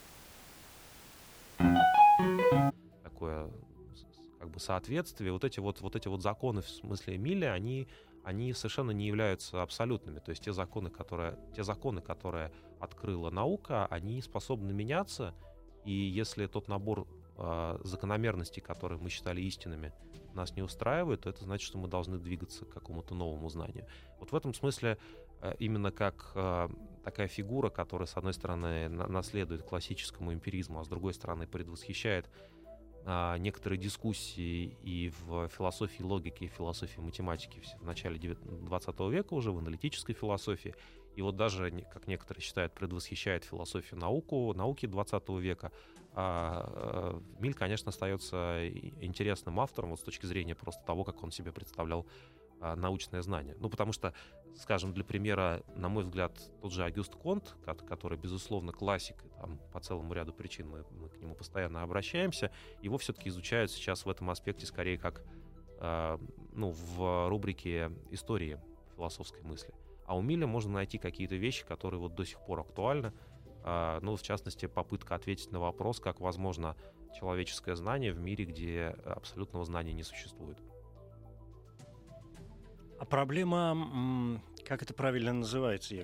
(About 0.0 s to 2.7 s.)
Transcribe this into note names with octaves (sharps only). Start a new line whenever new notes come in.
F2
F#5
G#5
F#3
B4
C#3